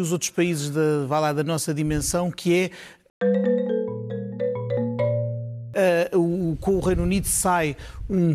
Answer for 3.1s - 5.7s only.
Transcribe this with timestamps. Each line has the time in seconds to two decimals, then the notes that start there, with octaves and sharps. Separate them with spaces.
3.21 G3 B4
3.34 C5
3.44 A#3 B4
3.58 C5
3.66 A#3 A4 B4
3.88 A#2
4.10 G3 A#4 C5
4.32 A#3
4.40 B4 C#5
4.56 A#2
4.70 B4 C#5
4.77 A#3
4.99 A#2 C5 D5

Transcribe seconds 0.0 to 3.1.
os outros países da, lá, da nossa dimensão, que é